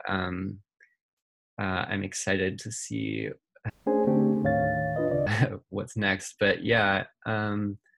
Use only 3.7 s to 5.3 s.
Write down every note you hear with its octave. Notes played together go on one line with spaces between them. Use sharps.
A3 C#4 D4 G#4 C5 G#5
D3 A3 C4 D4 G4
D#2 A2 D#3 C#5 F5 A6
D4 F4 B4 D#5
D2 C#3 D5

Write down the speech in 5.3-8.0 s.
what's next. But yeah, um,